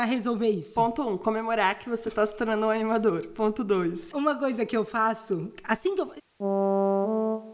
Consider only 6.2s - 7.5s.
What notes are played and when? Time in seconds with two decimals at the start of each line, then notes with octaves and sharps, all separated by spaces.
6.41 G3
7.06 A3